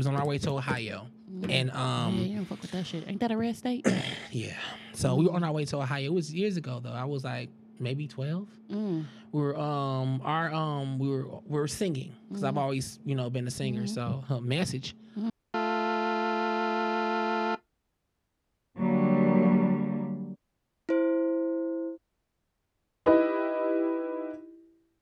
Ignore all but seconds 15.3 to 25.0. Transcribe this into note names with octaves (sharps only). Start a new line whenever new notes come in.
A3 F4
D3 F#3 G3 A#3
E4 C5
D#4 E4 G4 B4 D#5